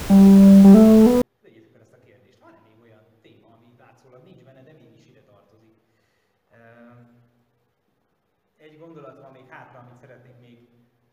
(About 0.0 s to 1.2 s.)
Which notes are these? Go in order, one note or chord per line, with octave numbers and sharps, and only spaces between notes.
G3
G3
A3
B3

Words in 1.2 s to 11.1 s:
tegyétek fel ezt a kérdést. Van-e még olyan téma, ami látszólag nincs benne, de mégis ide tartozik? Egy gondolat van még hátra, amit szeretnék még